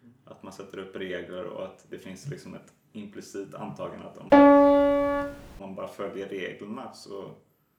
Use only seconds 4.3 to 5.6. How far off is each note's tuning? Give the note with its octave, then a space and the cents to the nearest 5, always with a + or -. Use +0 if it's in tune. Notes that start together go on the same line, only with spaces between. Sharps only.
C#4 +40